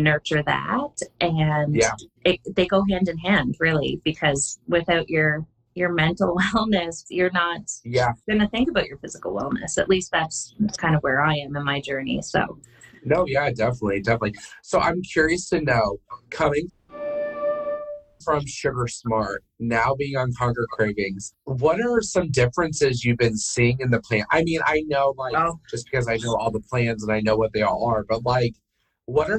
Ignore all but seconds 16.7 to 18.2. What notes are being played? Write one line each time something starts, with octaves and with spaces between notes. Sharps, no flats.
D5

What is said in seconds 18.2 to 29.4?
from Sugar Smart, now being on Conquer Cravings, what are some differences you've been seeing in the plan? I mean, I know like Oh. just because I know all the plans and I know what they all are, but like, what are